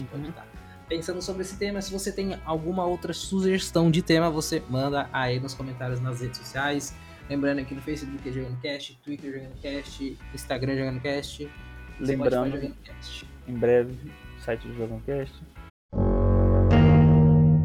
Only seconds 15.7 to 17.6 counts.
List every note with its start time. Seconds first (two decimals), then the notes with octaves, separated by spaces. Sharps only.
15.95 F#1
16.71 D#2 A#3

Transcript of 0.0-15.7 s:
uhum. pode estar pensando sobre esse tema. Se você tem alguma outra sugestão de tema, você manda aí nos comentários nas redes sociais. Lembrando aqui no Facebook é Jogando Cast, Twitter Jogando Cast, Instagram Jogando Cast. Lembrando, jogando cast. em breve, site do Jogando Cast.